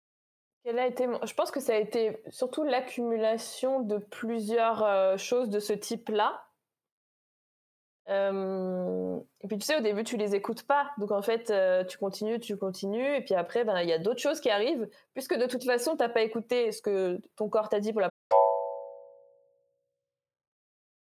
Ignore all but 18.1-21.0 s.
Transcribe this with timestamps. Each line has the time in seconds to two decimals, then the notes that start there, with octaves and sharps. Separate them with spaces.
18.31 B4 C#5 E5 G5 A5 B5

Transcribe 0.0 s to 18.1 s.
Quel a été Je pense que ça a été surtout l'accumulation de plusieurs euh, choses de ce type-là euh, et puis tu sais, au début, tu les écoutes pas. Donc en fait, euh, tu continues, tu continues. Et puis après, ben, il y a d'autres choses qui arrivent. Puisque de toute façon, t'as pas écouté ce que ton corps t'a dit pour la